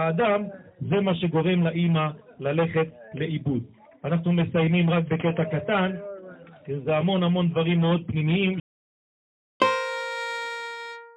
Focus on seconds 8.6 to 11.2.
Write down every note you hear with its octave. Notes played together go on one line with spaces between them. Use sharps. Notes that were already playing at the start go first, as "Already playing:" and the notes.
A#4 C5